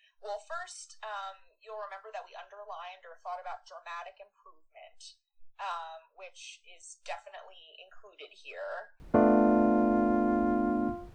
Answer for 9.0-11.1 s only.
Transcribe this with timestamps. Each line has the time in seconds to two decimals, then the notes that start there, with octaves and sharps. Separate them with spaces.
9.14 A3 B3 D4 F4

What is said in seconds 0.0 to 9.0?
Well, first, um, you'll remember that we underlined or thought about dramatic improvement, um, which is definitely included here.